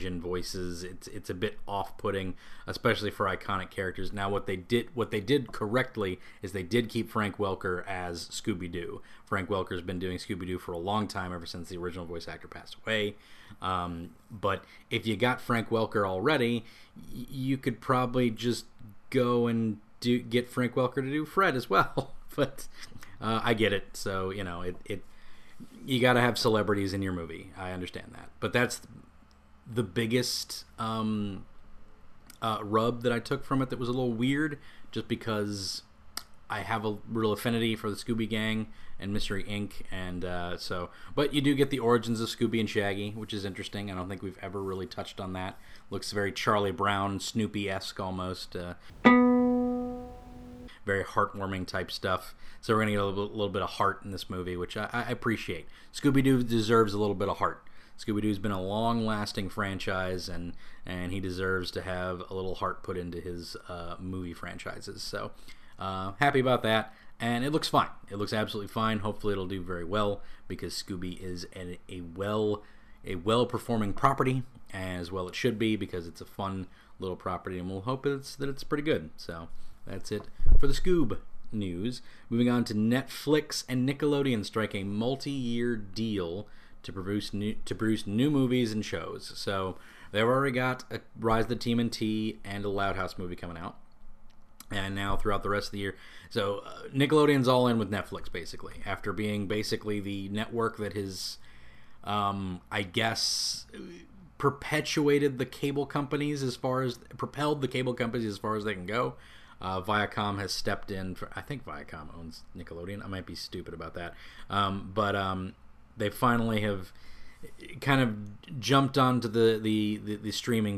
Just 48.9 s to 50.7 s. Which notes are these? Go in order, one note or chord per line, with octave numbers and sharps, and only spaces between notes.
B3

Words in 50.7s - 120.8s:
very heartwarming type stuff. So we're gonna get a little, little bit of heart in this movie, which I, I appreciate. Scooby Doo deserves a little bit of heart. Scooby Doo's been a long-lasting franchise, and and he deserves to have a little heart put into his uh, movie franchises. So uh, happy about that and it looks fine. It looks absolutely fine. Hopefully, it'll do very well because Scooby is a, a well a well performing property, as well it should be because it's a fun little property, and we'll hope it's that it's pretty good. So that's it for the Scoob news. Moving on to Netflix and Nickelodeon strike a multi-year deal to produce new to produce new movies and shows. So they've already got a Rise of the TMNT and a Loud House movie coming out and now throughout the rest of the year. So uh, Nickelodeon's all in with Netflix basically after being basically the network that has, um, I guess, perpetuated the cable companies as far as propelled the cable companies as far as they can go. Uh, Viacom has stepped in. For, I think Viacom owns Nickelodeon. I might be stupid about that, um, but um, they finally have kind of jumped onto the, the, the, the streaming